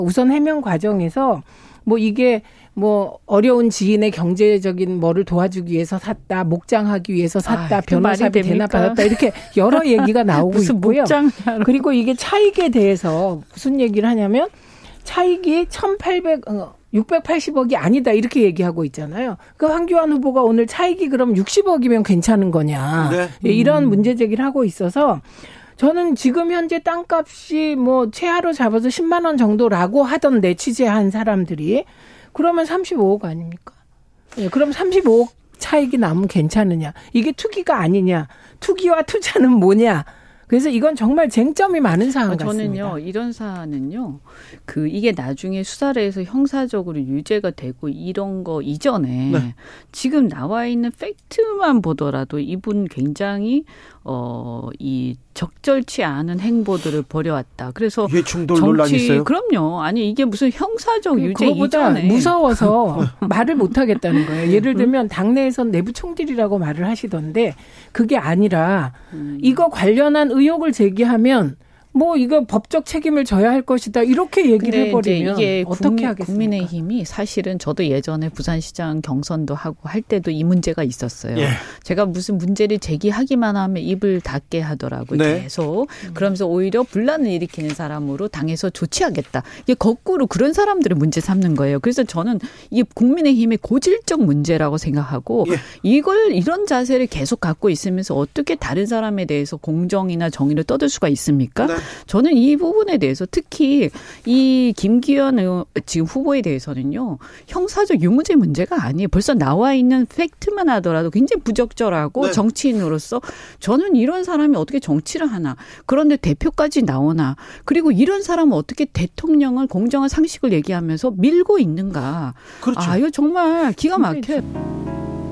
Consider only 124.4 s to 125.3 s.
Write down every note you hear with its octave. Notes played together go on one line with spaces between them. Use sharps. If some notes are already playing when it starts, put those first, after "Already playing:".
Already playing: E2 C#3 G#3 C#4 E4
E2 C#3 G#3 D#4 F#4
C#4 E4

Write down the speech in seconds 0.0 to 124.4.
우선 해명 과정에서 뭐 이게 뭐 어려운 지인의 경제적인 뭐를 도와주기 위해서 샀다, 목장하기 위해서 샀다, 아, 그 말이 변호사비? 대납받았다 이렇게 여러 얘기가 나오고 무슨 있고요. 목장 그리고 이게 차익에 대해서 무슨 얘기를 하냐면 차익이 1,800 어, 680억이 아니다 이렇게 얘기하고 있잖아요. 그 황교안 후보가 오늘 차익이 그럼 60억이면 괜찮은 거냐 네. 예, 이런 문제 제기를 하고 있어서 저는 지금 현재 땅값이 뭐 최하로 잡아서 10만 원 정도라고 하던데 취재한 사람들이 그러면 35억 아닙니까? 예, 그럼 35억 차익이 나면 괜찮으냐? 이게 투기가 아니냐? 투기와 투자는 뭐냐? 그래서 이건 정말 쟁점이 많은 사안 어, 같습니다. 저는요 이런 사안은요 그 이게 나중에 수사를 해서 형사적으로 유죄가 되고 이런 거 이전에 네. 지금 나와 있는 팩트만 보더라도 이분 굉장히 어이 적절치 않은 행보들을 벌여왔다. 그래서 이해 충돌 논란이 있어요. 그럼요. 아니 이게 무슨 형사적 유죄 그거보다 이전에 무서워서 말을 못 하겠다는 거예요. 예를 들면 당내에선 내부 총질이라고 말을 하시던데 그게 아니라 음. 이거 관련한 의혹을 제기하면 뭐 이거 법적 책임을 져야 할 것이다 이렇게 얘기를 해버리면 이게 어떻게 국민, 하겠습니까? 국민의힘이 사실은 저도 예전에 부산시장 경선도 하고 할 때도 이 문제가 있었어요. 예. 제가 무슨 문제를 제기하기만 하면 입을 닫게 하더라고요. 네. 계속. 그러면서 오히려 분란을 일으키는 사람으로 당해서 조치하겠다. 이게 거꾸로 그런 사람들을 문제 삼는 거예요. 그래서 저는 이게 국민의힘의 고질적 문제라고 생각하고 예. 이걸 이런 자세를 계속 갖고 있으면서 어떻게 다른 사람에 대해서 공정이나 정의를 떠들 수가 있습니까? 네. 저는 이 부분에 대해서 특히 이 김기현 의원 지금 후보에 대해서는요 형사적 유무죄 문제가 아니에요. 벌써 나와 있는 팩트만 하더라도 굉장히 부적절하고 네. 정치인으로서 저는 이런 사람이 어떻게 정치를 하나 그런데 대표까지 나오나 그리고 이런 사람은 어떻게 대통령을 공정한 상식을 얘기하면서 밀고 있는가? 그렇죠. 아 이거 정말 기가 막혀요.